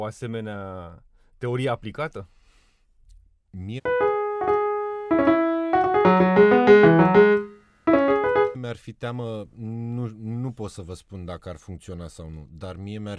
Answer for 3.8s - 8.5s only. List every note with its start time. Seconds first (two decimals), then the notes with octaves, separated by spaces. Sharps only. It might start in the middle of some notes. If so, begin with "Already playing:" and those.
3.85 B4
4.01 G#4
4.41 F#4
4.48 G#4
5.11 E4
5.19 C#4
5.27 E4
5.73 F#4
5.84 F#4
5.94 G#4
6.05 F#3
6.20 F#3
6.36 G#3
6.51 B3
6.67 G#3
6.83 E3
6.99 F#3
7.14 G#3
7.87 E4
7.93 C#4
8.08 G#4
8.24 B4
8.36 G#4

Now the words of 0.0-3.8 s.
asemenea teorie aplicată? Mie